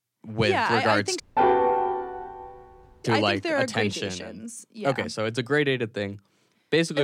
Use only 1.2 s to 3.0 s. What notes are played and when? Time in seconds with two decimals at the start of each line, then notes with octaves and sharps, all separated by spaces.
1.37 F#4 G4 B4 G5 A5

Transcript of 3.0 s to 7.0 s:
to I think like attention. and- yeah. Okay, so it's a gradated thing. Basically,